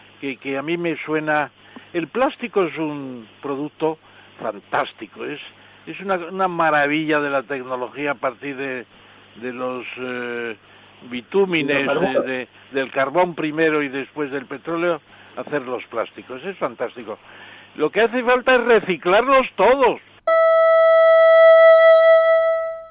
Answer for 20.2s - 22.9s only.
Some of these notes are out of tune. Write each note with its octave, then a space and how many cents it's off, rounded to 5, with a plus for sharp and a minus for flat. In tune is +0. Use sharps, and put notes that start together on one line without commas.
E5 -15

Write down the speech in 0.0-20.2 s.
que, que a mí me suena el plástico es un producto fantástico, es, es una, una maravilla de la tecnología a partir de, de los eh, bitúmines, de, del carbón primero y después del petróleo, hacer los plásticos. Es fantástico. Lo que hace falta es reciclarlos todos,